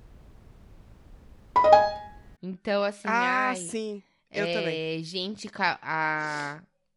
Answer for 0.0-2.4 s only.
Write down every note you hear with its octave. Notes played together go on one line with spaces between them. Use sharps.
B5
D#5
G#5